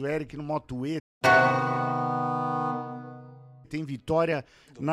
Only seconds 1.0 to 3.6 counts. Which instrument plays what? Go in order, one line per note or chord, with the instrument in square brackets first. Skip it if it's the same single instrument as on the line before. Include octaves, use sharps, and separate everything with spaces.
[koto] C3 F#4 F#5 [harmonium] D#3 B3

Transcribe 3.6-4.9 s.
tem vitória na